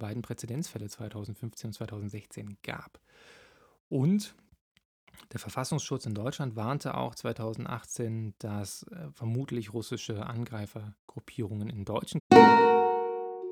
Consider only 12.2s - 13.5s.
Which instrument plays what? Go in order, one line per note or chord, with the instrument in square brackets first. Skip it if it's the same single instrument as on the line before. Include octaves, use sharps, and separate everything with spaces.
[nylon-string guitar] F#4 A#4